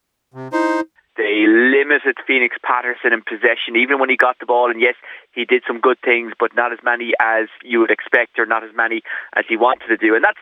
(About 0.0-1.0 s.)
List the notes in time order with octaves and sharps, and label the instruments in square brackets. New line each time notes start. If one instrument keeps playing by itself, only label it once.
[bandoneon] C3
[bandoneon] D#4 C5 [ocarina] E4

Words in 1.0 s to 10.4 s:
they limited Phoenix Patterson in possession, even when he got the ball. And yes, he did some good things, but not as many as you would expect, or not as many as he wanted to do. And that's